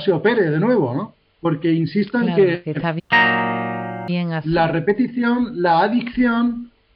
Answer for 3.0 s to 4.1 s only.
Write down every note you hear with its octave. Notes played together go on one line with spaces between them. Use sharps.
A#2 F#3 A#3 D#4 A#5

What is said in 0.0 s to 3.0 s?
se opere de nuevo, ¿no? Porque insisto en que,